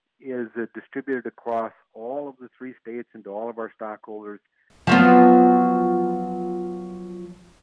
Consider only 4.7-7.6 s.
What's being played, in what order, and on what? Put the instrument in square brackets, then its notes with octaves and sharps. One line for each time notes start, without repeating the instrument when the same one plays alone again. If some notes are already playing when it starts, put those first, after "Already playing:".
[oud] F3 F#3 B3